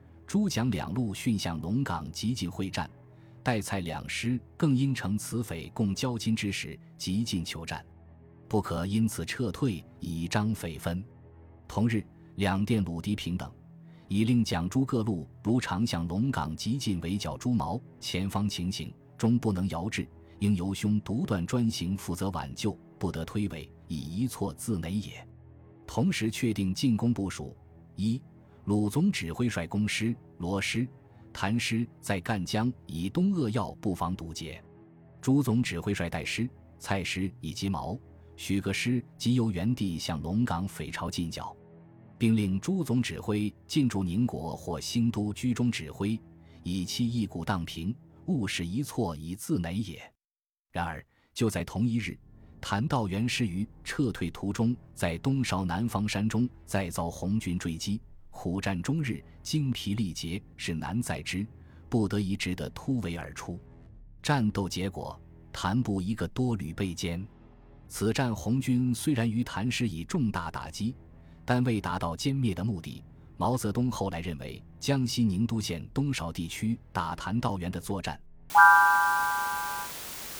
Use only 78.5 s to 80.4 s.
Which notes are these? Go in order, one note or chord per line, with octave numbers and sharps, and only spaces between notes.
G#5 B5 D6 F6 G6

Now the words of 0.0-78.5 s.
诸蒋两路迅向龙岗急进会战，代蔡两师更应乘此匪共交金之时急进求战，不可因此撤退，以彰匪分。同日，两电鲁涤平等，已令蒋朱各路如常向龙岗急进围剿朱毛，前方情形终不能遥制，应由兄独断专行负责挽救，不得推诿，以一错自馁也。同时确定进攻部署：一。鲁总指挥率攻师、罗师、谭师在赣江以东扼要，布防堵截；朱总指挥率代师、蔡师以及毛、许各师即由原地向龙岗匪巢进剿，并令朱总指挥进驻宁国或新都居中指挥，以期一鼓荡平，勿使一错以自馁也。然而，就在同一日，谭道元师于撤退途中，在东韶南方山中再遭红军追击。苦战终日，精疲力竭，是难再之，不得已只得突围而出。战斗结果，谭部一个多旅被歼。此战红军虽然于谭师以重大打击，但未达到歼灭的目的。毛泽东后来认为，江西宁都县东韶地区打谭道源的作战，